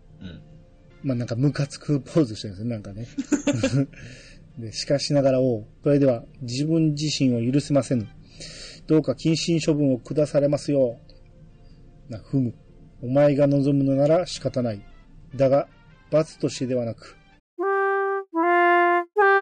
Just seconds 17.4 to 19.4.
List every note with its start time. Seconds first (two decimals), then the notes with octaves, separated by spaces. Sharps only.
17.58 F4
17.63 G4
18.33 E4
18.43 F4
19.16 G#4
19.21 G4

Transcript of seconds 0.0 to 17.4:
うん。まあなんかムカつくポーズしてるんですね、なんかね。で、しかしながら王、それでは自分自身を許せませぬ。どうか謹慎処分を下されますよう。な、ふむ。お前が望むのなら仕方ない。だが、罰としてではなく、